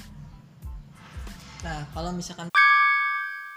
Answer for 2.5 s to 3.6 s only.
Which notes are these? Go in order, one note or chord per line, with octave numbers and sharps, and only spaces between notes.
D6 G6 G#6 C#7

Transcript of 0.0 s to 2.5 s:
Nah, kalau misalkan